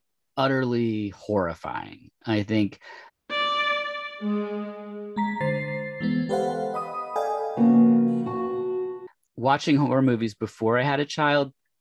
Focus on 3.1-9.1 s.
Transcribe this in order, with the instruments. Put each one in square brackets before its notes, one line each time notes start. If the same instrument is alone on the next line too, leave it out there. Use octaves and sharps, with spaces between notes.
[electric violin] D5
[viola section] G#3
[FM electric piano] G#3 A#5 B6
D3 C5 A6 C7
E3 G#3 B3
G4 A4 B4 C5 F5 F#5
D#5 B5 D#6
A4 D5 D#5 F5 G5 G#5
[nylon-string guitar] C#3 F3 A#3 B3 F#4
F#4 A5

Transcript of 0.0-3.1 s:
utterly horrifying. I think